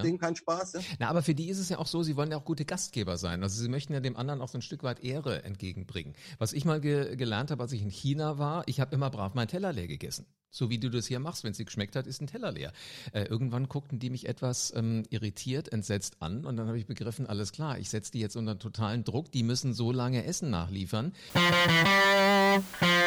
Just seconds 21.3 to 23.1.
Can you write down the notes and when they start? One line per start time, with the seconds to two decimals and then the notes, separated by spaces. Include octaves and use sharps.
21.37 F3
21.52 F3
21.69 E3
21.85 G3
22.83 F3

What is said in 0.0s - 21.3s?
denen keinen Spaß. Ja? Na, aber für die ist es ja auch so, sie wollen ja auch gute Gastgeber sein. Also sie möchten ja dem anderen auch so ein Stück weit Ehre entgegenbringen. Was ich mal ge gelernt habe, als ich in China war, ich habe immer brav meinen Teller leer gegessen. So wie du das hier machst, wenn dir geschmeckt hat, ist ein Teller leer. Äh, irgendwann guckten die mich etwas ähm, irritiert, entsetzt an und dann habe ich begriffen, alles klar, ich setze die jetzt unter totalen Druck, die müssen so lange Essen nachliefern,